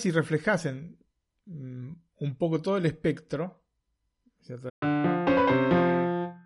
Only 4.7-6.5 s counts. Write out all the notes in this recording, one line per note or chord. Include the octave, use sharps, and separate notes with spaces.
D3
F3
C#4 C5
B4
C3 C5
F3